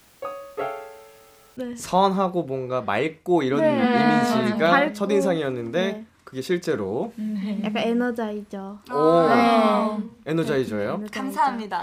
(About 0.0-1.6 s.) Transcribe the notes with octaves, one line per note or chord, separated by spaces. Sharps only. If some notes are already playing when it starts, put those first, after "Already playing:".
C#5 D#6
G#4 A4 C#5 E5 F5 G5